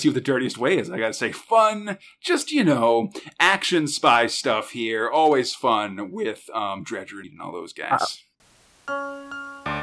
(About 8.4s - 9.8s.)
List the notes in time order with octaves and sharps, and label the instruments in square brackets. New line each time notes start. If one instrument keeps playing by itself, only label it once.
[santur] C#4 [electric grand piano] F6
[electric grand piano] F6
[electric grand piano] D2 [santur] D5 C6